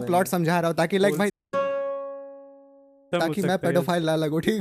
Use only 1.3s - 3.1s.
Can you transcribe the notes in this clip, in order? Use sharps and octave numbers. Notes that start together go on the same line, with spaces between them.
C#4 C#5